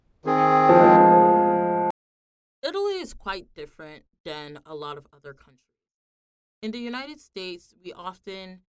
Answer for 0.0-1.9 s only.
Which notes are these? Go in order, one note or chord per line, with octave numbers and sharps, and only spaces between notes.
D#3 C4 G#4
F3
G#3
F3